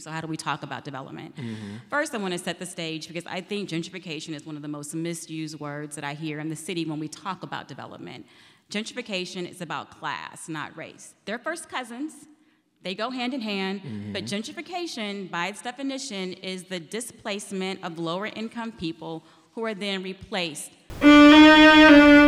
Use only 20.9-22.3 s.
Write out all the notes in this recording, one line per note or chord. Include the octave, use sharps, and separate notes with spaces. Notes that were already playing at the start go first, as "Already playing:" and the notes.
D4
D#4
D4